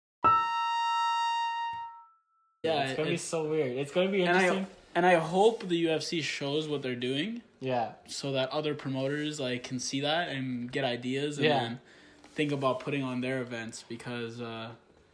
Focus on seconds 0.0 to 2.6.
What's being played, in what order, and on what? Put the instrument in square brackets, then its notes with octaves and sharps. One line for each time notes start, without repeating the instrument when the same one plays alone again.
[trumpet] A#5 [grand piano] E6